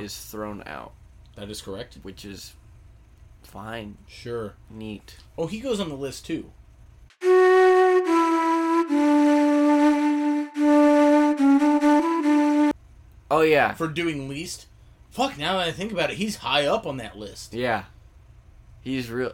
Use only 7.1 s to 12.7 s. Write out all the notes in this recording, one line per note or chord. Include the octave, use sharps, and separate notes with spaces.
F#4
E4
D4
D4
C#4
D4
D4
E4
D4